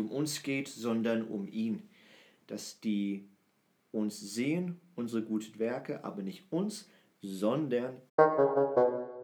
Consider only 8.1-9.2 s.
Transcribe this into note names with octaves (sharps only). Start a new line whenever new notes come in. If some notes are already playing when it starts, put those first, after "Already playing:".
D#3
C#3
C#3
B2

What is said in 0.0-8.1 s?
um uns geht, sondern um ihn. Dass die uns sehen, unsere guten Werke, aber nicht uns, sondern